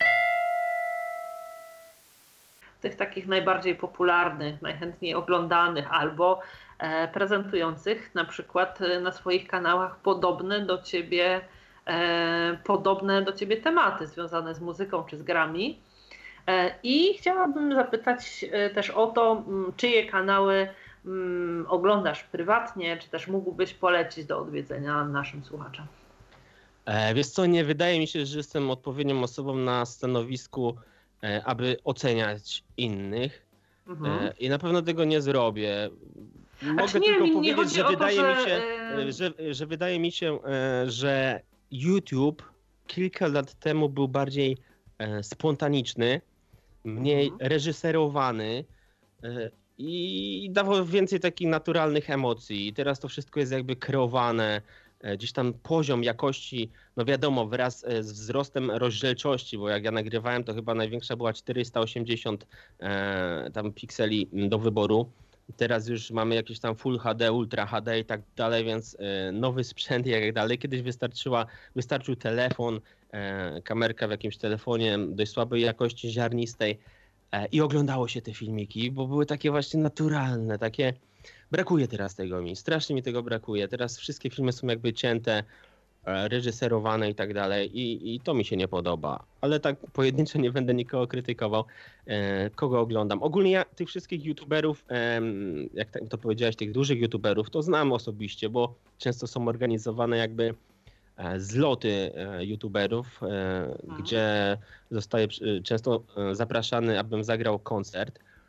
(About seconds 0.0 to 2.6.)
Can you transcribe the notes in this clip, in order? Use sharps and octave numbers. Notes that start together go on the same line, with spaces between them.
E5 F5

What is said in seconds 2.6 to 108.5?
tych takich najbardziej popularnych, najchętniej oglądanych albo e, prezentujących na przykład e, na swoich kanałach podobne do ciebie, e, podobne do ciebie tematy związane z muzyką czy z grami. I chciałabym zapytać też o to, czyje kanały oglądasz prywatnie, czy też mógłbyś polecić do odwiedzenia naszym słuchaczom? Wiesz co, nie wydaje mi się, że jestem odpowiednią osobą na stanowisku E, aby oceniać innych. Mhm. E, I na pewno tego nie zrobię. Mogę tylko nie, powiedzieć, że, wydaje to, że... Mi się, e, że, że wydaje mi się, że YouTube kilka lat temu był bardziej spontaniczny, mniej mhm. reżyserowany i dawał więcej takich naturalnych emocji. I teraz to wszystko jest jakby kreowane E, gdzieś tam poziom jakości, no wiadomo, wraz e, z wzrostem rozdzielczości, bo jak ja nagrywałem, to chyba największa była 480 e, tam pikseli do wyboru. Teraz już mamy jakieś tam Full HD, Ultra HD i tak dalej, więc nowy sprzęt i jak dalej. Kiedyś wystarczyła, wystarczył telefon, kamerka w jakimś telefonie dość słabej jakości, ziarnistej i oglądało się te filmiki, bo były takie właśnie naturalne, takie Brakuje teraz tego mi, strasznie mi tego brakuje. Teraz wszystkie filmy są jakby cięte, e, reżyserowane i tak dalej i, i to mi się nie podoba. Ale tak pojedynczo nie będę nikogo krytykował, e, kogo oglądam. Ogólnie ja tych wszystkich youtuberów, e, jak to powiedziałeś, tych dużych youtuberów, to znam osobiście, bo często są organizowane jakby zloty youtuberów, mhm. gdzie zostaje często zapraszany, abym zagrał koncert.